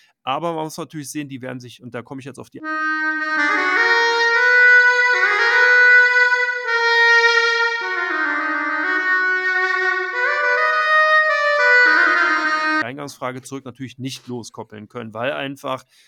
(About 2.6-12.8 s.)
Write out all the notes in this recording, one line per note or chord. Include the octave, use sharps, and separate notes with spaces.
D#4
D#4
D4
G#4
F#4
A#4
B4
F#4
G#4
A#4
B4
A#4
F#4
F4
D#4
D4
D#4
D4
D#4
F#4
F#4
B4
D5
B4
D#5
D#5
D5
B4
D#4
F4
D#4
F4
D#4
D#4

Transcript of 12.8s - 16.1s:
Eingangsfrage zurück, natürlich nicht loskoppeln können, weil einfach